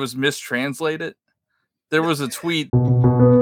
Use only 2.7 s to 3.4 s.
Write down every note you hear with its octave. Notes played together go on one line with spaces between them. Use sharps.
B2
B2
B2
B3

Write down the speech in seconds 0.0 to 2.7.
was mistranslated. There was a tweet